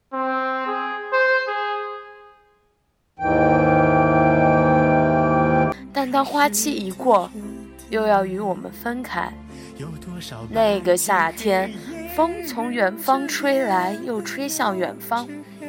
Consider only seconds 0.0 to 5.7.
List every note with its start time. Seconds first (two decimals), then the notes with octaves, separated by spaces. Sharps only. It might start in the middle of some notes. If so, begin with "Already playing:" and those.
0.13 C4
0.67 G#4
1.12 C5
1.48 G#4
3.19 D#2 G#2 E3 G5